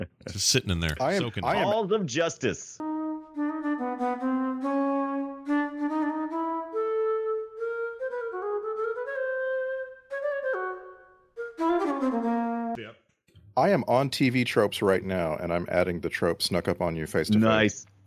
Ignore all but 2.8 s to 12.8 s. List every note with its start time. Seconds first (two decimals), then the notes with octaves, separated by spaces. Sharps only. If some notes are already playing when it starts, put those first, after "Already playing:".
Already playing: D#4
3.35 D4
3.49 D#4
3.62 D4
3.78 B3
3.99 B3
4.20 C4
4.62 C#4
5.47 D4
5.78 D4
5.89 D#4
6.02 D4
6.09 D#4
6.30 E4
6.73 A4
7.58 A#4
8.00 C5
8.10 B4
8.21 A#4
8.32 F#4
8.42 G#4
8.63 A4
8.76 A4
8.84 A#4
8.95 B4
9.06 C#5
9.16 C5
10.11 C#5
10.22 D5
10.32 C#5
10.43 C5
10.54 F#4
11.37 A#4
11.58 E4
11.69 F4
11.79 G4
11.86 D4
11.90 C#4
12.00 C4
12.12 A#3
12.22 A#3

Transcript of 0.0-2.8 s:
just sitting in there, I am- soaking. I am- Balls of justice.